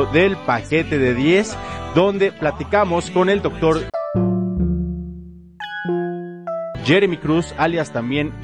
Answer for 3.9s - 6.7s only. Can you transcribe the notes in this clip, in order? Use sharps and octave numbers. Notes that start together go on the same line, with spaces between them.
D5 E5
A2 F#3 F4
D2 F3
G#5 F#6 G#6
F3 F4
E5